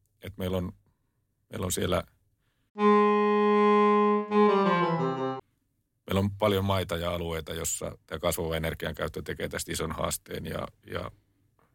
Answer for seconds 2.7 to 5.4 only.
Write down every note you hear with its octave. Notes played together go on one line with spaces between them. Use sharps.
G#3
G#3
G3
F3
E3
C3
C3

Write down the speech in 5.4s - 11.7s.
meillä on paljon maita ja alueita, jossa tämä kasvava energian käyttö tekee tästä ison haasteen ja, ja